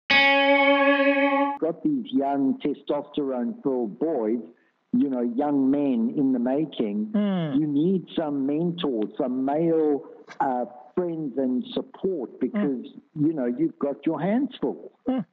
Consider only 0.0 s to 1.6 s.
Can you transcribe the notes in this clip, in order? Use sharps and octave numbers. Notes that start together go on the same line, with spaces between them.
C#4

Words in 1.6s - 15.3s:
got these young testosterone filled boys, you know, young men in the making, mm. you need some mentors, some male uh, friends and support because, mm. you know, you've got your hands full. Mm,